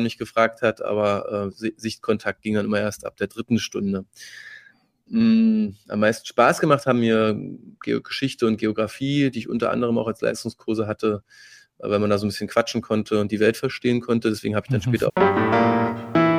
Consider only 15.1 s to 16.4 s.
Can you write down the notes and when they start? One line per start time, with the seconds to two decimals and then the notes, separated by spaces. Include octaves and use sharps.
15.17 F#3
15.20 G2 G3
15.36 A2 A3
15.52 A#2 A#3
16.15 E3 E4